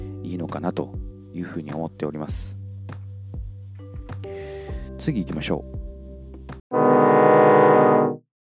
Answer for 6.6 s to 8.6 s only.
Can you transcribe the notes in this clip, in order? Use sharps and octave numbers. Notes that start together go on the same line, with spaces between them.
B2 D3 D#3 G#3 B3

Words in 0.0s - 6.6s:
いいのかなというふうに思っております。次行きましょう。